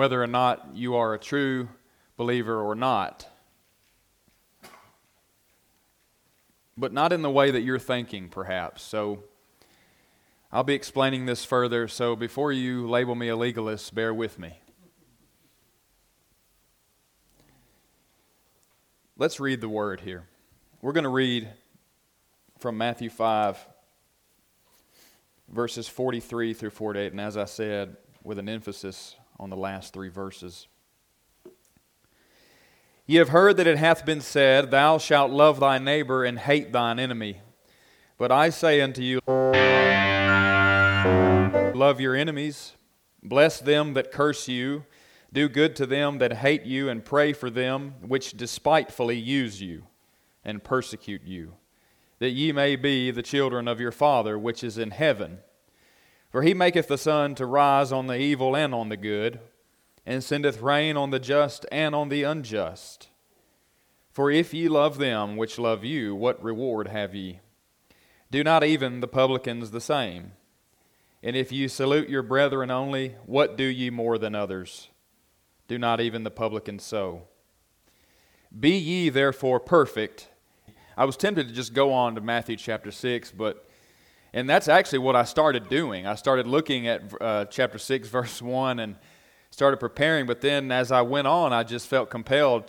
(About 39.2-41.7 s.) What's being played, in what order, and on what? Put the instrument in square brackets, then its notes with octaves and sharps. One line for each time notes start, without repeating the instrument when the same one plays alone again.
[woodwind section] C3
[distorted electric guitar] G2 D4
[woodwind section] F6
F#2
F#2 B3 D4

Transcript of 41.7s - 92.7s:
Love your enemies, bless them that curse you, do good to them that hate you, and pray for them which despitefully use you and persecute you, that ye may be the children of your Father which is in heaven. For he maketh the sun to rise on the evil and on the good, and sendeth rain on the just and on the unjust. For if ye love them which love you, what reward have ye? Do not even the publicans the same? And if ye salute your brethren only, what do ye more than others? Do not even the publicans so? Be ye therefore perfect I was tempted to just go on to Matthew chapter 6, but, and that's actually what I started doing. I started looking at uh, chapter 6, verse 1, and started preparing, but then as I went on, I just felt compelled